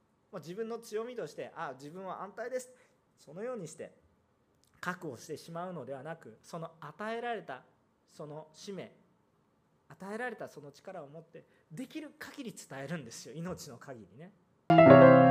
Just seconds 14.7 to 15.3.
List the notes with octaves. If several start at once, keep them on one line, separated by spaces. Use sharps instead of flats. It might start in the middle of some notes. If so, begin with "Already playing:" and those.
Already playing: E3 F5
E5
C3 C#5
C5